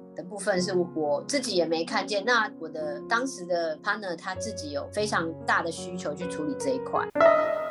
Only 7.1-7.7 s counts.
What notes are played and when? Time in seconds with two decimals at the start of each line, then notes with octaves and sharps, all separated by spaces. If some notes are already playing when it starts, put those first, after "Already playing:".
7.15 D4
7.20 E5
7.26 D#5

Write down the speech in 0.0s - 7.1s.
的部分是我自己也没看见，那我的当时的 partner 他自己有非常大的需求去处理这一块。